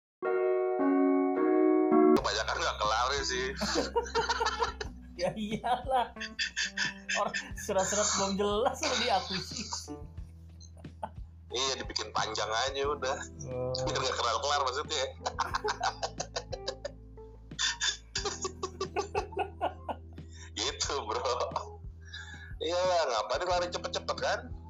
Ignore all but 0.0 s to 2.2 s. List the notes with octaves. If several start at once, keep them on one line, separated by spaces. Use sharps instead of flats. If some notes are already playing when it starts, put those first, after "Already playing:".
F#4 A#4 D#5 F#5
C#4 F#4 D#5 F#5
D#4 F#4 A#4 D#5 F#5
A#3 D#4 F#4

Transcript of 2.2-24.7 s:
kebanyakan nggak kelar sih. ya iyalah orang surat-surat belum jelas udah diakuisisi iya dibikin panjang aja udah. Eh, Biar nggak kelar kelar maksudnya. gitu bro. Iya lah, ngapain lari cepet-cepet kan?